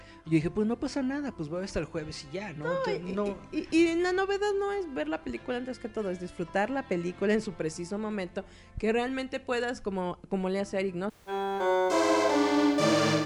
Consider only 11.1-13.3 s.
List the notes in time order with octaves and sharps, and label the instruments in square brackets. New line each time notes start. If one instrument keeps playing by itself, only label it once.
[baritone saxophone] G3
F#3
[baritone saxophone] G#2 [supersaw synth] E4 C5
[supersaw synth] D4
A2 D#3 D5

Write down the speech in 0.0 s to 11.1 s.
Yo dije, pues no pasa nada, pues voy hasta el jueves y ya, ¿no? Entonces, Y, no- y- y la novedad no es ver la película antes que todo, es disfrutar la película en su preciso momento, que realmente puedas, como, como le hace Eric, ¿no?